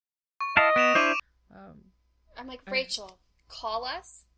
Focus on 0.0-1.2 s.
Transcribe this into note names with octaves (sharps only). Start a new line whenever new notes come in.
C#6
E4 D#5 F5 A5
B3 D7 E7 F7
D4 E4 C5 D6 D#7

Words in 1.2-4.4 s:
Um, I'm like, I- Rachel, call us.